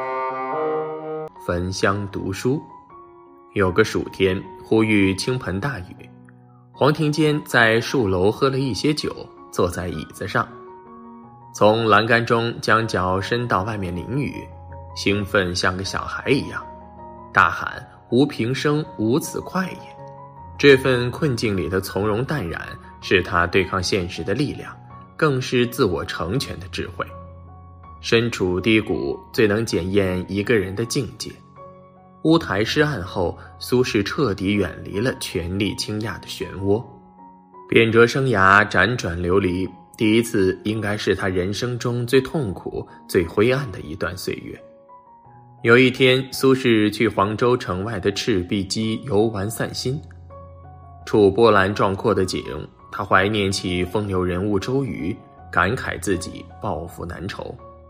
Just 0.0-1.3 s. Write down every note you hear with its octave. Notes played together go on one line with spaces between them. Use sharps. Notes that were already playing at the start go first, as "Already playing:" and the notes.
Already playing: C3
C3
D#3
D#3